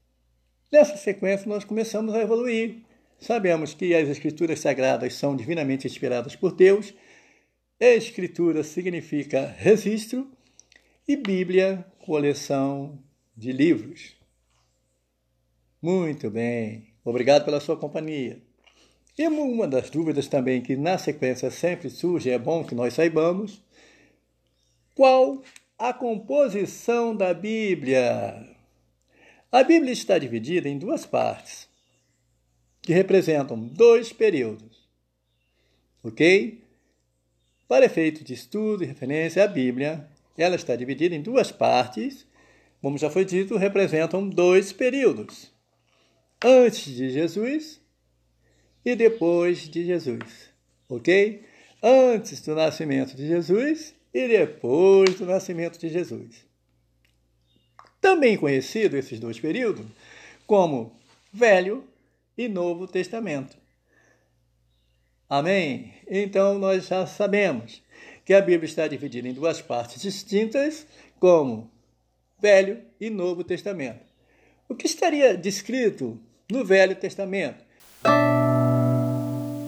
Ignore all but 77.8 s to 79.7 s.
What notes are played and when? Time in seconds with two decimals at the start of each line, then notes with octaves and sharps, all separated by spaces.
78.05 B2 D4 E5